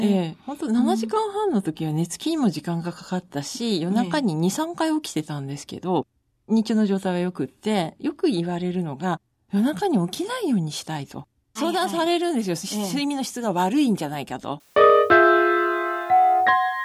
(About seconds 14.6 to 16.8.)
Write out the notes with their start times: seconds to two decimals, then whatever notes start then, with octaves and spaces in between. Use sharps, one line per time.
14.76 G#4 A#4 D5 D#5 D#6
15.10 F4 G#4 E5 E6 G6
16.10 F#5
16.47 C6 G#6 A#6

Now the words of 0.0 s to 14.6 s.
ええ本当7時間半の時は寝つきにも時間がかかったし、夜中に2、3回起きてたんですけど、日中の状態は良くって、よく言われるのが、夜中に起きないようにしたいと。相談されるんですよ。はいはい、睡眠の質が悪いんじゃないかと。